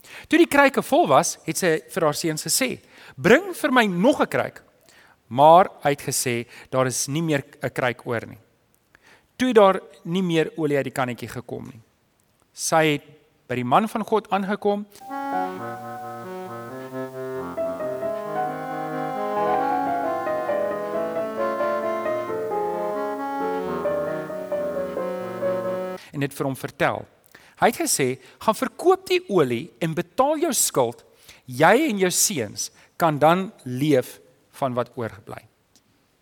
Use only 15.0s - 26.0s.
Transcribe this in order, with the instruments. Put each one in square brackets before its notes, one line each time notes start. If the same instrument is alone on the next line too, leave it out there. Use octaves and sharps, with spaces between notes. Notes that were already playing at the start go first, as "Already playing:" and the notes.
Already playing: [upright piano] G5
[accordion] C#4
[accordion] F#3 [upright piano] F#5
[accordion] A#2
A#2
A#2
F#3
A#2
C3
C3
C3
F2
[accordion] F2 [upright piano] E5
[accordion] C3 [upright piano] D#5
[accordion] G#3 [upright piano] E5
[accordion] D#3
[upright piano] F#5
[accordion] C4
D#3
C4
G#3
[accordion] E3 [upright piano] G#5
[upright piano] F#5
G5
[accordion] C#4
[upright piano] F#5
[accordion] E3
[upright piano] F5
[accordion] F4 [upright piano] E5
[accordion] E3 [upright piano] D#5
[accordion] G#3 [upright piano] D5
[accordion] E3 [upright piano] D#5
[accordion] A3 [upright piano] E5
[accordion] A3 [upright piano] E5
[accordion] F4 [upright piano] C#5
[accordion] A3 [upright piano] D5
[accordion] F4 [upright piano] E5
[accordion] A#2 [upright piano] D#5
[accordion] F3 [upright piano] A4
[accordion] F3 [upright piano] G#4
[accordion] G#3
C#4
C#4
[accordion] F#3 [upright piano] A4
[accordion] E2
[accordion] D#3 [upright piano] D5
[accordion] F#3 [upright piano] D#5
[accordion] F#3 [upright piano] D#5
[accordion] E2 [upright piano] D5
[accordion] F#3 [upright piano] C#5
[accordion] F#3 [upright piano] C5
[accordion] A#2
[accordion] F#3 [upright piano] C#5
[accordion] F#3 [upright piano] C#5